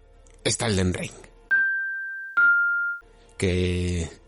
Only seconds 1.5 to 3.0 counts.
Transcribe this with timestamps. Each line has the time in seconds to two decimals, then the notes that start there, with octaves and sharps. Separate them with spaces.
1.51 G6
2.37 F6